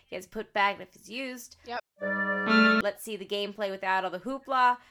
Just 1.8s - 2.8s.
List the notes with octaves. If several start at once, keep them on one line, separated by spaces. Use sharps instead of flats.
G#2 G3 D5
A3 F6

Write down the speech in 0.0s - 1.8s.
gets put back if it's used. Yep.